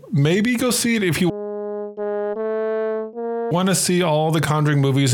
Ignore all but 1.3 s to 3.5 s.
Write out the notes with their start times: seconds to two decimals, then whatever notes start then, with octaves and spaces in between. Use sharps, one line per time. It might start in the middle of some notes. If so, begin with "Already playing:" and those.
Already playing: G#3
1.98 G#3
2.36 A3
3.15 A#3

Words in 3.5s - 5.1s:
want to see all the Conjuring movies